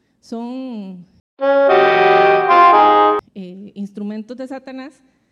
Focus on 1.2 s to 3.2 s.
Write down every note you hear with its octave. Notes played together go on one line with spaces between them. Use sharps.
C#4
F#4 G4 D#5
F5 G5 C6
D#4 G#4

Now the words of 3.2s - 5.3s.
eh, instrumentos de Satanás.